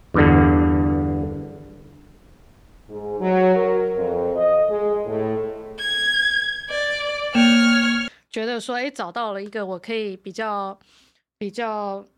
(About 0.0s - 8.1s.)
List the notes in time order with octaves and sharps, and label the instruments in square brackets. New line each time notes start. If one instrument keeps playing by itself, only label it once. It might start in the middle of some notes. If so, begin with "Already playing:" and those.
[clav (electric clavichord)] E2 G2 D3
[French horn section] G#2
F#3
A#4
F2
D#5
G#3
A2
[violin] G#6
D5
[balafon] A#3 [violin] C#5 F6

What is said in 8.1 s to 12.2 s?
觉得说，哎，找到了一个我可以比较比较。